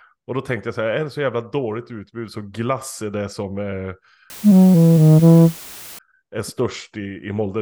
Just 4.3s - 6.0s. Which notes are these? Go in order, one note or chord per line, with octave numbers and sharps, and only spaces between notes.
G#3
F#3
E3
D#3
E3